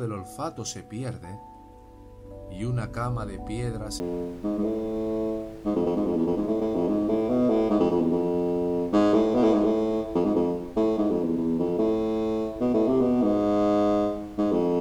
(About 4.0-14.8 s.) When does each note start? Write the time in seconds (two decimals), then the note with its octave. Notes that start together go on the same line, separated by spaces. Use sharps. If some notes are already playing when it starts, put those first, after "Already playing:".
Already playing: F2
4.43 G#2
4.58 G#2
4.64 A2
5.65 G#2
5.75 F2
5.86 F2
5.96 G#2
6.06 F2
6.16 E2
6.26 F2
6.37 G#2
6.47 A2
6.61 A2
6.75 F2
6.88 G#2
7.08 A2
7.29 B2
7.49 A2
7.70 G#2
7.80 F2
7.91 F2
8.00 E2
8.11 F2
8.93 G#2
9.13 A2
9.34 B2
9.43 A2
9.53 G#2
9.64 A2
10.15 F2
10.25 G#2
10.35 F2
10.76 A2
10.98 G#2
11.10 F2
11.24 E2
11.37 E2
11.59 F2
11.78 A2
12.60 B2
12.74 A2
12.88 C3
13.01 B2
13.22 G#2
14.38 G#2
14.52 F2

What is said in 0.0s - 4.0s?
del olfato se pierde, y una cama de piedras